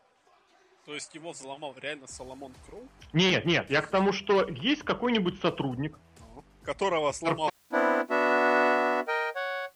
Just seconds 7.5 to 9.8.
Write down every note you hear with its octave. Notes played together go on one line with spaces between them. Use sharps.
B3 C4 D4 E4
B3 D4 F#4 E5
A#4 D#5 G5
C#5 F#5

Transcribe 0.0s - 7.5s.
То есть его взломал реально Соломон Кроу, Нет, нет, я к тому, что есть какой-нибудь сотрудник, которого сломал?